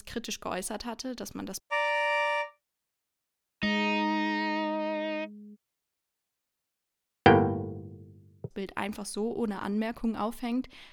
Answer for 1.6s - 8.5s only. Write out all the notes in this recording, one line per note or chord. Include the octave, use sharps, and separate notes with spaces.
D5 A#5 D6
G#3 D#4
G1 A2 A#3 B3 G5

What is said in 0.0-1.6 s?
kritisch geäußert hatte, dass man das